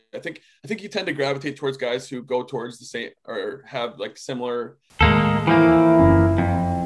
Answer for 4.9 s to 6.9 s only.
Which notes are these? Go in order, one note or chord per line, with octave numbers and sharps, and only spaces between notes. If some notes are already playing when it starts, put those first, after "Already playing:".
D#2 A2 G#3 A#3 A4
E3 F3 A#3 E4
F#1 C#4
F2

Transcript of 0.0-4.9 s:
I think I think you tend to gravitate towards guys who go towards the same or have like similar